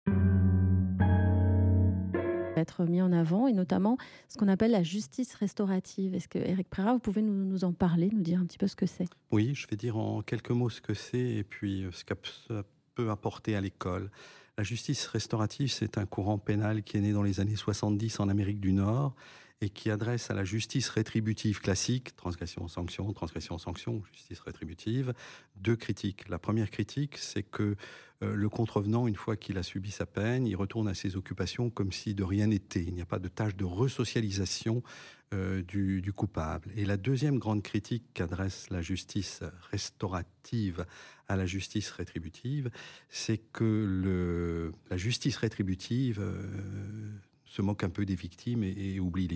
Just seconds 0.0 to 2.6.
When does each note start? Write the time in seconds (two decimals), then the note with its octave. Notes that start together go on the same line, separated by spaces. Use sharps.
0.07 F#2 G3
1.00 F#2 A3 D#4 G#5
2.14 F4 A#4 C5 C#5 E5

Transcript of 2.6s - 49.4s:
être mis en avant, et notamment ce qu'on appelle la justice restaurative. Est-ce que Eric Préra, vous pouvez nous, nous, en parler, nous dire un petit peu ce que c'est? Oui, je vais dire en quelques mots ce que c'est et puis ce qu'a peut apporter à l'école. La justice restaurative, c'est un courant pénal qui est né dans les années 70 en Amérique du Nord et qui adresse à la justice rétributive classique, transgression, sanction, transgression, sanction, justice rétributive, deux critiques. La première critique, c'est que euh, le contrevenant, une fois qu'il a subi sa peine, il retourne à ses occupations comme si de rien n'était. Il n'y a pas de tâche de resocialisation euh, du, du, coupable. Et la deuxième grande critique qu'adresse la justice restaurative à la justice rétributive, c'est que le, la justice rétributive euh, se moque un peu des victimes et, oublie les